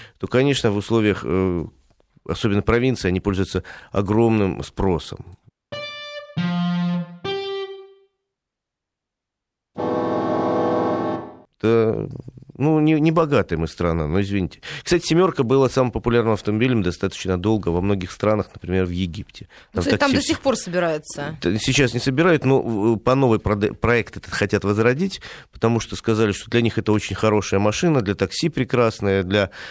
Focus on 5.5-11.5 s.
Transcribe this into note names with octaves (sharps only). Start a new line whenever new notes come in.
D5
F3
G4
F2 G#2 B2 E3 G3 A3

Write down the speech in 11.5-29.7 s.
Это, ну, не, не богатая мы страна, но извините. Кстати, «семерка» была самым популярным автомобилем достаточно долго во многих странах, например, в Египте. Там, Кстати, там до сих пор собираются. Сейчас не собирают, но по новый проект этот хотят возродить, потому что сказали, что для них это очень хорошая машина, для такси прекрасная, для